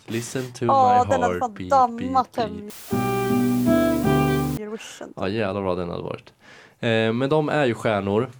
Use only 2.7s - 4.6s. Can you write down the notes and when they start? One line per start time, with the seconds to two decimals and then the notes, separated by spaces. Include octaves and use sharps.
2.91 B1 B2 G3 G4
3.29 B1 B2 G3
3.67 D2 D3 B3 E4
4.04 D2 D3 B3 G4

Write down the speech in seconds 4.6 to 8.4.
Eurovision. Ja, jävlar vad den hade varit. Eh, men de är ju stjärnor.